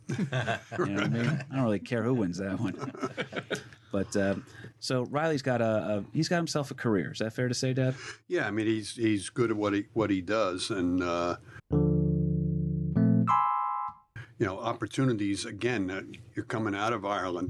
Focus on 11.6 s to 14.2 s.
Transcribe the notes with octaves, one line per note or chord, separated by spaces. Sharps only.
D#2 D3 F3
A#2 F3 A3 C4
G#5 B5 C6 D6 E6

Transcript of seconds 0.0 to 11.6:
you know what I mean? I don't really care who wins that one. but uh, so Riley's got a, a he's got himself a career. Is that fair to say, Dad? Yeah, I mean he's he's good at what he what he does, and uh,